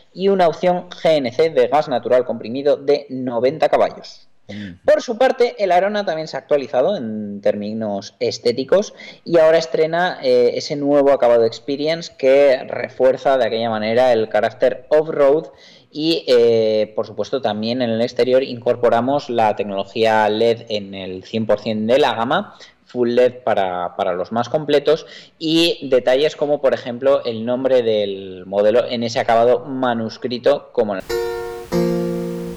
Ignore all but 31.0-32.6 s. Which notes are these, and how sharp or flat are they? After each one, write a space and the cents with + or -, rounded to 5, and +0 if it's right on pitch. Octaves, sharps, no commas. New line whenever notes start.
F#4 -45 A#4 +0
F3 -10 A#3 +0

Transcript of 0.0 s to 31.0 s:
y una opción GNC de gas natural comprimido de 90 caballos. Por su parte, el Arona también se ha actualizado en términos estéticos y ahora estrena eh, ese nuevo acabado Experience que refuerza de aquella manera el carácter off-road y eh, por supuesto también en el exterior incorporamos la tecnología LED en el 100% de la gama, full LED para, para los más completos y detalles como por ejemplo el nombre del modelo en ese acabado manuscrito como en